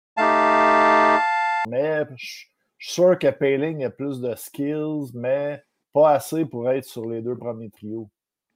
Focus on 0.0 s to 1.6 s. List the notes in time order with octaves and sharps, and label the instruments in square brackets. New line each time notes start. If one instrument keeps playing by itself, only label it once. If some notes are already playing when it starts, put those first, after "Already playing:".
[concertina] A3 D#4 G4 F5 A5